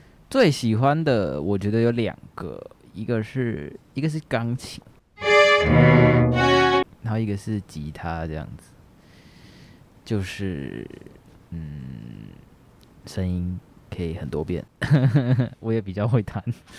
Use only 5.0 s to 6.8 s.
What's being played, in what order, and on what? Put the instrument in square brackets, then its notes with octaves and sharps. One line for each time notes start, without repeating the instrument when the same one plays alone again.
[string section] G#4 D5
D#2 B2
C#4 F#4